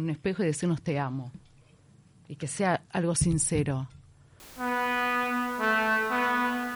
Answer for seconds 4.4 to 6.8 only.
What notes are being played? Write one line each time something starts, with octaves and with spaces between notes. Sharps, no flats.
B3
A3
B3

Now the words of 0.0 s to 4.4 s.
un espejo y decirnos te amo. Y que sea algo sincero.